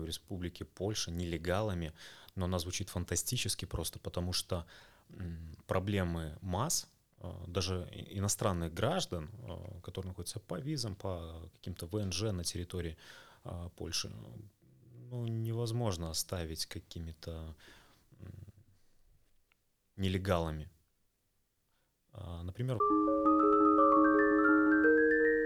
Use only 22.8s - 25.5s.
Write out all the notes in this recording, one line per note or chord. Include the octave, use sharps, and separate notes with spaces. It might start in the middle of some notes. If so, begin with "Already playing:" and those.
Already playing: G#4 D6
D#4
C#5
D#4 D#6
G#4 E6
E6
D#4 D#6
C#5 D6
D#4 C#6
G6
G#4 A6
D#4
E6
D#4 F6
F6
D#4
G6
A#4 G6
A#4 G#6
A6
A#4 A#6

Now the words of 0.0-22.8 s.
Республике Польша, нелегалами, но она звучит фантастически просто, потому что проблемы масс, а, даже иностранных граждан, которые находятся по визам, по каким-то ВНЖ на территории Польши, ну, невозможно оставить какими-то нелегалами. Например,